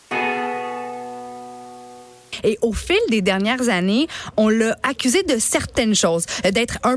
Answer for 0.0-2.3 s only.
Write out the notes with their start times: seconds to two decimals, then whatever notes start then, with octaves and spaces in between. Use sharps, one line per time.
0.11 B2 B3 F#4 G#4 A4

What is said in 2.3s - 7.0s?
Et au fil des dernières années, on l'a accusé de certaines choses, euh, d'être un